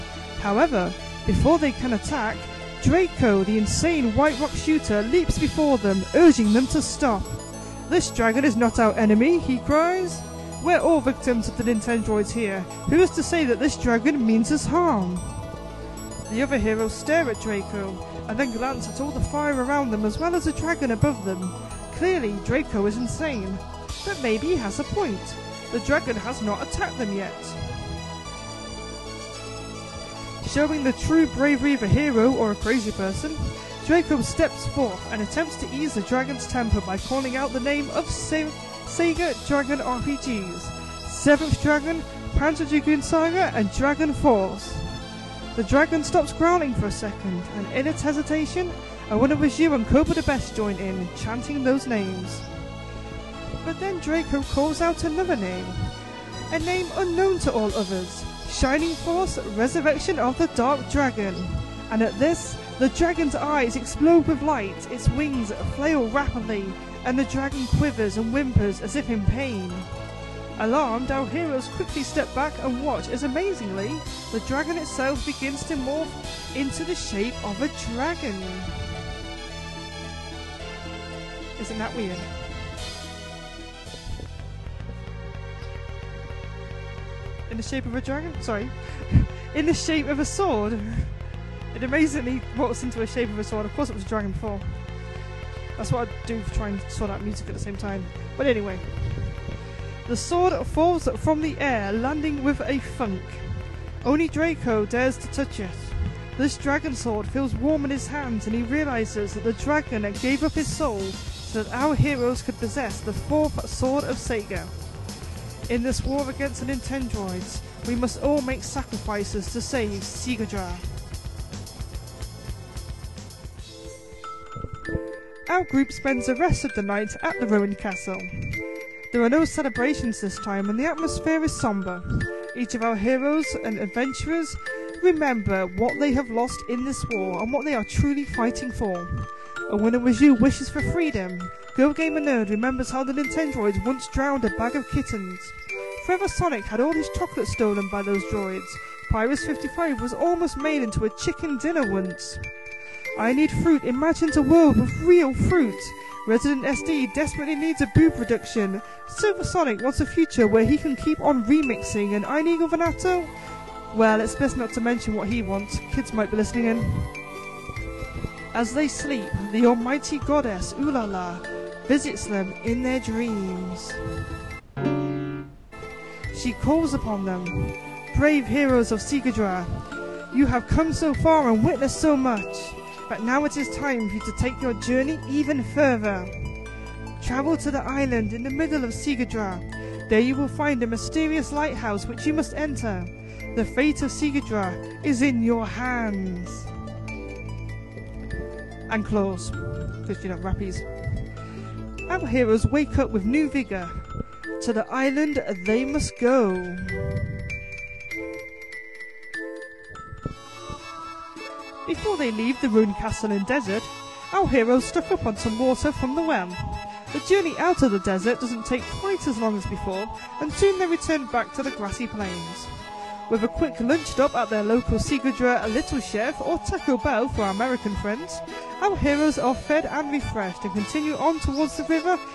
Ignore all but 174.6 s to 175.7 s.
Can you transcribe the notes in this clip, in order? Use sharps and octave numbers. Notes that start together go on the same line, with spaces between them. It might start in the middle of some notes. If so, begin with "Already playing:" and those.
C#3 F#3 D4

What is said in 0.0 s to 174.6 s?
However, before they can attack, Draco, the insane White Rock shooter, leaps before them, urging them to stop. This dragon is not our enemy, he cries. We're all victims of the Nintendroids here. Who is to say that this dragon means us harm? The other heroes stare at Draco, and then glance at all the fire around them as well as the dragon above them. Clearly, Draco is insane, but maybe he has a point. The dragon has not attacked them yet. Showing the true bravery of a hero or a crazy person, Draco steps forth and attempts to ease the dragon's temper by calling out the name of Se- Sega Dragon RPGs, Seventh Dragon, Panzer Dragoon Saga, and Dragon Force. The dragon stops growling for a second, and in its hesitation, a winner was you and Cobra the Best join in, chanting those names. But then Draco calls out another name, a name unknown to all others Shining Force Resurrection of the Dark Dragon. And at this, the dragon's eyes explode with light, its wings flail rapidly, and the dragon quivers and whimpers as if in pain. Alarmed, our heroes quickly step back and watch as amazingly, the dragon itself begins to morph into the shape of a dragon. Isn't that weird? In the shape of a dragon? Sorry. In the shape of a sword. It amazingly morphs into a shape of a sword. Of course, it was a dragon before. That's what I do try and sort out music at the same time. But anyway, the sword falls from the air, landing with a thunk. Only Draco dares to touch it. This dragon sword feels warm in his hands, and he realizes that the dragon gave up his soul so that our heroes could possess the fourth sword of Sega. In this war against the Nintendroids, we must all make sacrifices to save Segadra. Our group spends the rest of the night at the ruined castle. There are no celebrations this time, and the atmosphere is somber. Each of our heroes and adventurers remember what they have lost in this war and what they are truly fighting for. A winner was you wishes for freedom. Girl Gamer Nerd remembers how the Nintendroids once drowned a bag of kittens. Forever Sonic had all his chocolate stolen by those droids. Pyrus 55 was almost made into a chicken dinner once. I Need Fruit imagines a world with real fruit. Resident SD desperately needs a boob reduction. Silver Sonic wants a future where he can keep on remixing, and I Need Vanato? Well, it's best not to mention what he wants. Kids might be listening in. As they sleep, the almighty goddess Ulala visits them in their dreams.